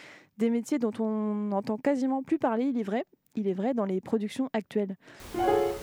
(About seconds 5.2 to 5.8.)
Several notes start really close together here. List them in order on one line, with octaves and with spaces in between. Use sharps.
F4 F#5 C#5 G#4 A4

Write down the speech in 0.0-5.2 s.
Des métiers dont on n'entend quasiment plus parler, il est vrai, il est vrai, dans les productions actuelles.